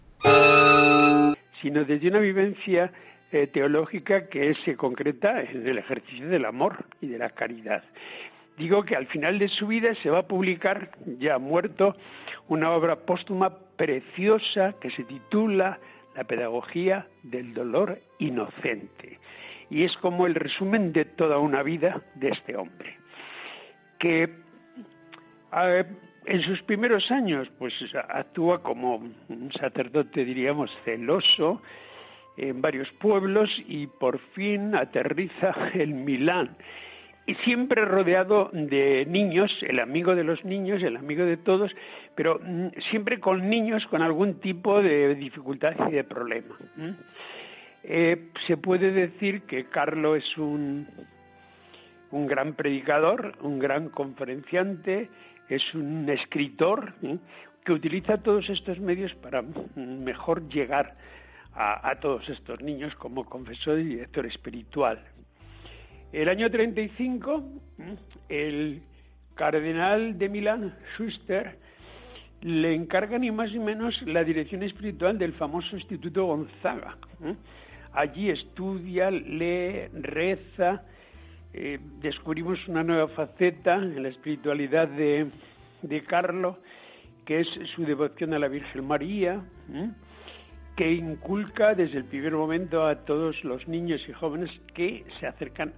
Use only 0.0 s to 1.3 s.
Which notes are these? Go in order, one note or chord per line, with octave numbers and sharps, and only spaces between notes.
D3 G#4 F5 D#6 E6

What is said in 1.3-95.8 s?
sino desde una vivencia eh, teológica que se concreta en el ejercicio del amor y de la caridad. Digo que al final de su vida se va a publicar, ya muerto, una obra póstuma preciosa que se titula La pedagogía del dolor inocente. Y es como el resumen de toda una vida de este hombre, que en sus primeros años pues actúa como un sacerdote, diríamos, celoso en varios pueblos y por fin aterriza en Milán y siempre rodeado de niños, el amigo de los niños, el amigo de todos, pero mm, siempre con niños con algún tipo de dificultad y de problema. Eh, se puede decir que Carlo es un, un gran predicador, un gran conferenciante, es un escritor que utiliza todos estos medios para mejor llegar a, a todos estos niños como confesor y director espiritual. El año 35, el cardenal de Milán, Schuster, le encarga ni más ni menos la dirección espiritual del famoso Instituto Gonzaga. Allí estudia, lee, reza, eh, descubrimos una nueva faceta en la espiritualidad de, de Carlo, que es su devoción a la Virgen María que inculca desde el primer momento a todos los niños y jóvenes que se acercan